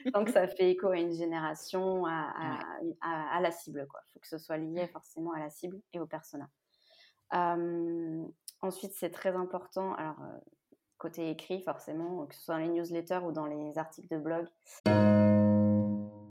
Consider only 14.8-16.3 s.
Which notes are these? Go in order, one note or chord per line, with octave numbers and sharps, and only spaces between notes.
G#2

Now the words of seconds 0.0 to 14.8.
Donc, ça fait écho à une génération, à, à, à, la cible. Il faut que ce soit lié forcément à la cible et au persona. Ensuite, c'est très important. Alors, côté écrit, forcément, que ce soit dans les newsletters ou dans les articles de blog,